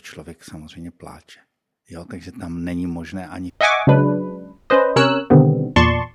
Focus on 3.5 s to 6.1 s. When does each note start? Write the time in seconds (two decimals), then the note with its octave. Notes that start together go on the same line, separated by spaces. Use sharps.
3.61 D#5 E5 F#5 G#5 C#6 D6
3.87 C#3 F#3 G#3 D4 B4
4.70 C#4 B4 C5 D#5
4.96 C3 C#4 A#4 C#5 E6 F#6
5.30 B2 D3 D#3 G3 B3 C4
5.76 E2 A#2 D5 A5 C6 C#6